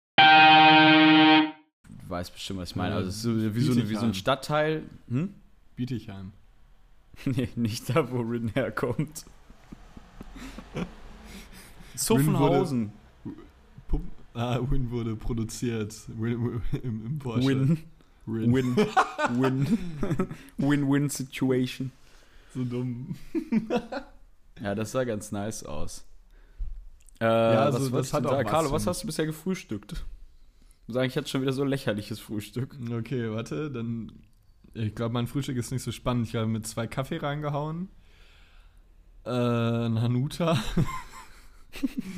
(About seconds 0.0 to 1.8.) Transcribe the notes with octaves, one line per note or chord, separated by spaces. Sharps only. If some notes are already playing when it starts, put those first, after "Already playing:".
D#4 G5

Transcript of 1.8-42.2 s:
weißt bestimmt, was ich meine. Äh, Also es ist wie, so, eine- wie so ein. Stadtteil. Hm? Bietigheim. Nee, nicht da, wo Rin herkommt. Rin Zuffenhausen. Pup ah, Win wurde produziert. Win, im, im Porsche. Win. Win. Win. Win. Win-win Situation. So dumm. Ja, das sah ganz nice aus. Äh, also was das hat auch sagen? was, Carlo, was hast du bisher gefrühstückt? Ich muss sagen, ich hatte schon wieder so ein lächerliches Frühstück. Okay, warte, dann. Ich glaube, mein Frühstück ist nicht so spannend. Ich habe mit zwei Kaffee reingehauen. Äh, ein Hanuta.